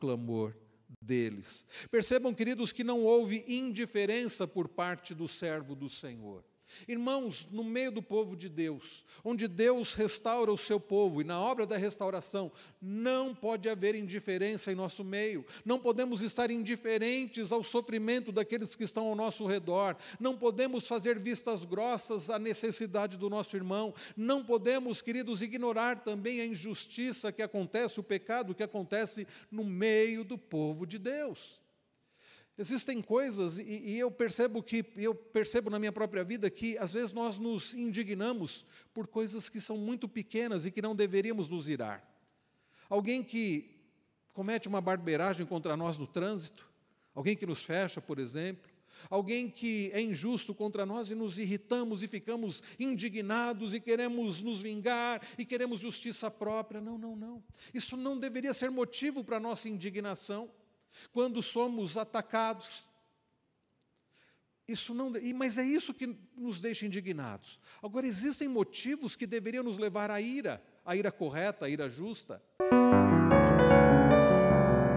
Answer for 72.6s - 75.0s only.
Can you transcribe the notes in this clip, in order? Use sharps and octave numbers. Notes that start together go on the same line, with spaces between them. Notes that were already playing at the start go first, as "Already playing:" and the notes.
Already playing: F#4 D5
B3
G2
E3
D2 C#5
E3
B4
D2 C#5
C#3
A3 D5
F#3
C#2
B2